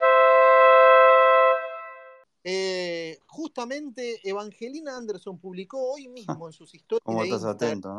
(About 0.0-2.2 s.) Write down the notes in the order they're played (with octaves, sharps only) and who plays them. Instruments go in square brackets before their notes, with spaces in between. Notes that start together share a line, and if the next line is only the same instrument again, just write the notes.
[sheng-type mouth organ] C5 E5